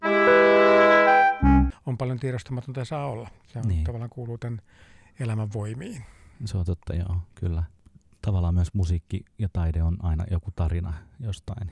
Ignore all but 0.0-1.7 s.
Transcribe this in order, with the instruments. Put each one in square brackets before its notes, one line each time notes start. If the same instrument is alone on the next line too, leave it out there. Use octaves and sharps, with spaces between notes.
[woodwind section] G#3 E4 [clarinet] G4
[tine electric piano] B4
[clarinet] G5
[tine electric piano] C2 [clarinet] C#4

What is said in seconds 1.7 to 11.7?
on paljon tiedostamatonta ja saa olla. Se on, niin. tavallaan kuuluu tämän elämän voimiin. Se on totta, joo, kyllä. Tavallaan myös musiikki ja taide on aina joku tarina jostain